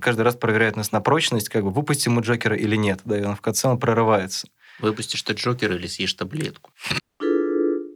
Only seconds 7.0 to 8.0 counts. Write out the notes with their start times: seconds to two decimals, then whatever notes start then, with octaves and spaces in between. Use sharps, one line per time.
7.20 D4 E4 F4 G#4 A4 B4